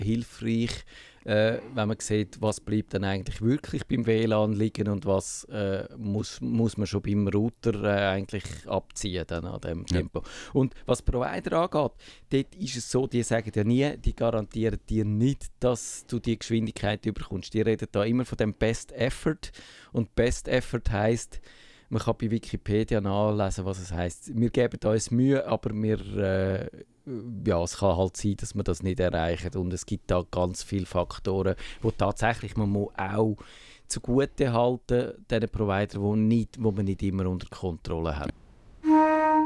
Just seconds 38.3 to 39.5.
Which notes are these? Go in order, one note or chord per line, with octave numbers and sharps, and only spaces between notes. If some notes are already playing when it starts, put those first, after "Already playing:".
D#4